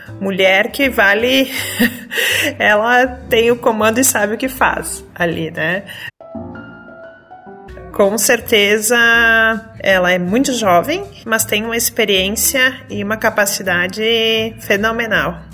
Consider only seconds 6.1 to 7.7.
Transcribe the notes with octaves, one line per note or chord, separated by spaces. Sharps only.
E5
A#1
F6
E5
F#6
F#5
G3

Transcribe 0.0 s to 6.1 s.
mulher que vale. ela tem o comando e sabe o que faz ali, né?